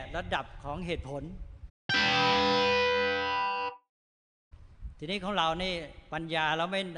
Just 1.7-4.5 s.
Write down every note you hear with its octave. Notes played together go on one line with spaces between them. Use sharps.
B4 G5